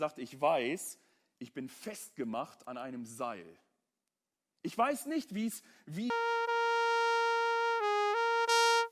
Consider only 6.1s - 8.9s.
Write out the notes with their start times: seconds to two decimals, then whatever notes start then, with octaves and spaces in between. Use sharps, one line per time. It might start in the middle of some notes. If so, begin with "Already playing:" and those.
Already playing: A#4
6.48 A#4
7.80 G#4
8.14 A#4
8.48 A#4